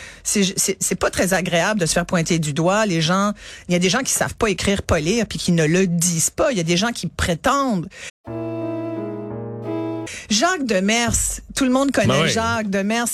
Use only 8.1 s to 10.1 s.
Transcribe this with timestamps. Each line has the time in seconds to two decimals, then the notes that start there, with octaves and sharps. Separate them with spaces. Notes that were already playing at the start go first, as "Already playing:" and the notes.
8.27 A#2 E4
8.61 D#4
8.96 G#3
9.30 A#2
9.64 E4 G#4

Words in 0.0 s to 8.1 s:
C'est pas très agréable de se faire pointer du doigt. Les gens, il y a des gens qui savent pas écrire, pas lire, puis qui ne le disent pas. Il y a des gens qui prétendent.